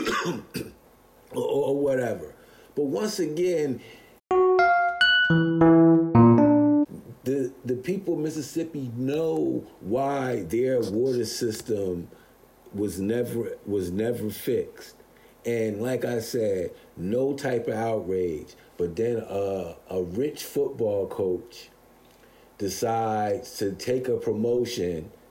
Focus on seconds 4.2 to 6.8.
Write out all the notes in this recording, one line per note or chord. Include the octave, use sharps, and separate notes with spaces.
F#4
F5
F#6
E3
E3
A#2
D4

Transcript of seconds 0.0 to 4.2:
or, or, whatever. But once again,